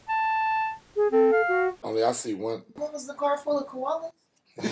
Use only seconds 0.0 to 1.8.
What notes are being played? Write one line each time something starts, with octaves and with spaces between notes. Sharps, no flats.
A5
G#4
C4 A4
F5
F#4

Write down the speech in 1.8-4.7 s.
Only I see one. What was the car full of koalas?